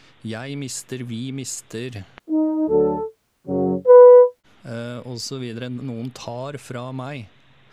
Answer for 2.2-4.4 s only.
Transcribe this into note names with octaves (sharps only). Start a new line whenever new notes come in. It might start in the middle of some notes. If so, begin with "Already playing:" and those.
D#4
D2 D3 F#3 A4
F#2 C#3 F#3
B4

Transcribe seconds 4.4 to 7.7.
uh, osv. Noen tar fra meg.